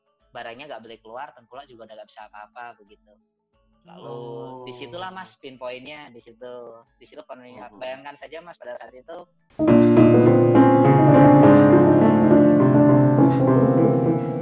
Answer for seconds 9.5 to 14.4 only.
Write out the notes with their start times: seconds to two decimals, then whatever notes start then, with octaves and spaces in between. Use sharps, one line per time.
9.59 D#4
9.68 A#2 D4
9.97 A#2 D#4
10.14 B3
10.26 A#2 C4
10.55 C4 C#4
10.85 C#3
10.99 D#4
11.08 D4
11.14 C4 C#4
11.24 D4
11.43 G#2 D4
11.72 F3
11.87 D#4
12.01 A3
12.22 D#4
12.31 F3 D4
12.60 C3
12.74 D4
12.89 C3
13.18 E3 C#4
13.40 C4
13.47 C3
13.56 B3
13.62 A#3
13.77 E3
13.84 A#3
14.06 E3 B3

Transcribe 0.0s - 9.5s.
barangnya nggak boleh keluar, tengkulak juga udah nggak bisa apa-apa begitu. Lalu Oh. di situlah mas pinpointnya di situ, di situ penuhnya. Oh. Bayangkan saja mas pada saat itu